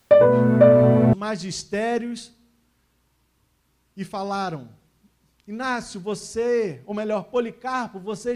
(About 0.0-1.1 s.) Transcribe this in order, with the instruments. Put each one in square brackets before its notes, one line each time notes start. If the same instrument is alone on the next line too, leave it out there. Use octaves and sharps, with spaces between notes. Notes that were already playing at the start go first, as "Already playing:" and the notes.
[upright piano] D5
[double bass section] B2 A3 [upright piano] B4
[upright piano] D5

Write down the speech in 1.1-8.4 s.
magistérios e falaram: Inácio, você, ou melhor, Policarpo, você